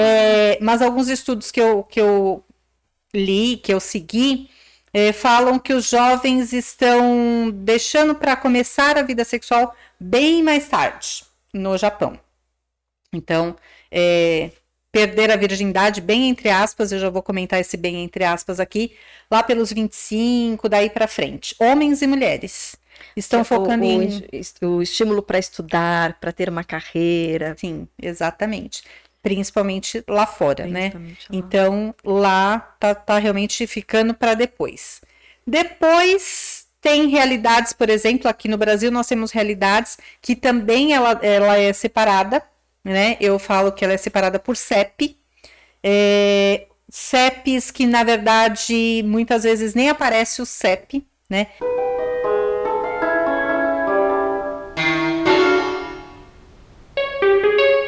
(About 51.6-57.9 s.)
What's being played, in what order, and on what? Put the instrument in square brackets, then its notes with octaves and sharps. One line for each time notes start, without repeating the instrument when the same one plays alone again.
[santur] B4
G5
D#5
G#3
A4
F5
E4
C#4
E4
G3
A5
[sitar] D#3 [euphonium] E4
[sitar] C#3 D4 [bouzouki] F#4 A4 F5
[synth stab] C#5
G4
G#4
C#5